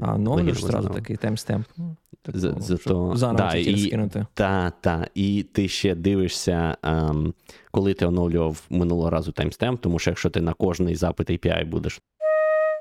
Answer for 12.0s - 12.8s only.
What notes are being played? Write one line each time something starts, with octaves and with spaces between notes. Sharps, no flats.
D#5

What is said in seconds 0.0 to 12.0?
А, ну ж зразу такий таймстемп. Зато да, і, скинути. Та, та, і ти ще дивишся, um, коли ти оновлював минулого разу таймстемп, тому що якщо ти на кожний запит API будеш